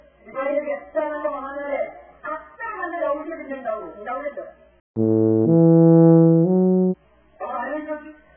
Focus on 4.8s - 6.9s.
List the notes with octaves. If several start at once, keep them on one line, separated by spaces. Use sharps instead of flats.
A2
E3
F#3